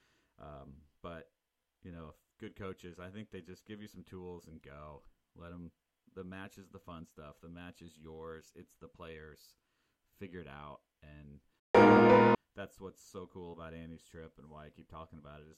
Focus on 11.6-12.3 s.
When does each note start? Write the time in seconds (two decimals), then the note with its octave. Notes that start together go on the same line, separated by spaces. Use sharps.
11.74 A#2 G#3 B3 D#4 A#4
12.09 B4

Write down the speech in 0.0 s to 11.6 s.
um, but you know, if good coaches. I think they just give you some tools and go. Let them. The match is the fun stuff. The match is yours. It's the players. Figure it out, and